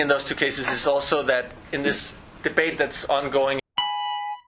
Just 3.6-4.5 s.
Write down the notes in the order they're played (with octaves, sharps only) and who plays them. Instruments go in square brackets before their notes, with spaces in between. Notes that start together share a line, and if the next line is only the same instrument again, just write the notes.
[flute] G#5 [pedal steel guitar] B5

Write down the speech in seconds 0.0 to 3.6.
in those two cases is also that in this debate that's ongoing